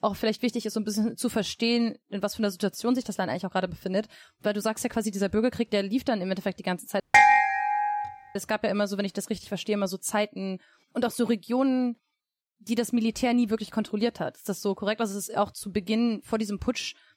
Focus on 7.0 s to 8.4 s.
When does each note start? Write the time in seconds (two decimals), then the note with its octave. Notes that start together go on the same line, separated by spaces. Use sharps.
7.14 G5 G#5 A#6 C7 D7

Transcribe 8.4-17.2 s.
Es gab ja immer so, wenn ich das richtig verstehe, immer so Zeiten und auch so Regionen, die das Militär nie wirklich kontrolliert hat. Ist das so korrekt? Also es ist auch zu Beginn vor diesem Putsch